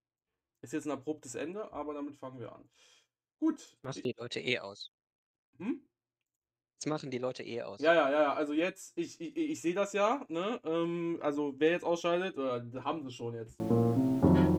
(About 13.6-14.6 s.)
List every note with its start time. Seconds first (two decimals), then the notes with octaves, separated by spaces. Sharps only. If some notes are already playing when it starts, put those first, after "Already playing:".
Already playing: A#1 A2 A3 C#4
13.70 A#2
13.96 C3
14.22 F1 F2 C3 D#3 F#3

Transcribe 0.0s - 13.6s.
ist jetzt ein abruptes Ende, aber damit fangen wir an. Gut. Machen die Leute eh aus. Hm? Das machen die Leute eh aus. Ja, ja, ja. Also jetzt, ich, ich, ich sehe das ja, ne? Ähm, also wer jetzt ausschaltet, oder haben sie schon jetzt.